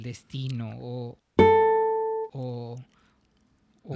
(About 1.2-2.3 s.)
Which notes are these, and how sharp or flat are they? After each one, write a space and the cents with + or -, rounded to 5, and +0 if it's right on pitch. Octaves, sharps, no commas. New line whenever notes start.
A4 +10